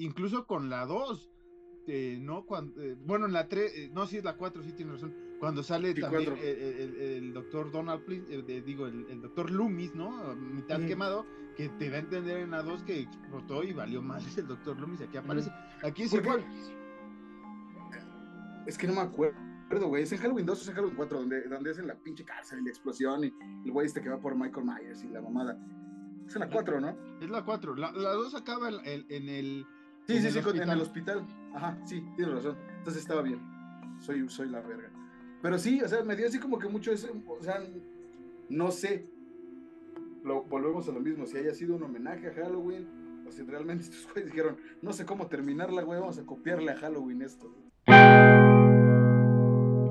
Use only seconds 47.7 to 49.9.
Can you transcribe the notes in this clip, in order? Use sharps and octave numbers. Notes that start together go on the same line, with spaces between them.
B2 G#3 G5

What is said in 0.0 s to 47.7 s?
incluso con la 2, eh, ¿no? Cuando, eh, bueno, en la 3, no, sí es la 4, sí tiene razón, cuando sale Sí, también el, el- el doctor Donald, Please, eh, digo, el, el doctor Loomis, ¿no? Mitad quemado, que te da a entender en la 2 que explotó y valió más el doctor Loomis, aquí aparece. Aquí es igual. Es que no me acuerdo, güey. Es en Halloween 2 o es en Halloween 4, donde, donde es en la pinche cárcel y la explosión y el güey este que va por Michael Myers y la mamada. Es en la 4, ¿no? Es la 4. La, la 2 acaba en, en- en el. Sí, en sí, el sí, con- en el hospital. hospital. Ajá, sí, tienes razón. Entonces estaba bien. Soy, soy la verga. Pero sí, o sea, me dio así como que mucho ese, o sea, no sé. Lo, volvemos a lo mismo, si haya sido un homenaje a Halloween o realmente estos güeyes dijeron, no sé cómo terminarla, güey, vamos a copiarle a Halloween esto.